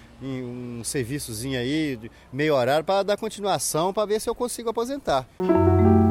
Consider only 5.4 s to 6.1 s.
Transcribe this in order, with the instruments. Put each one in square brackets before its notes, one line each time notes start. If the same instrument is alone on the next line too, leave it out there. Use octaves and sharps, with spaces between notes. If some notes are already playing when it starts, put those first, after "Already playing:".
Already playing: [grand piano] F#3
E4
[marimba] F#2
[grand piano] F#4
[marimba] A3
[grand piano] G4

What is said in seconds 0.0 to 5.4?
um serviçozinho aí, meio horário, para dar continuação, para ver se eu consigo aposentar.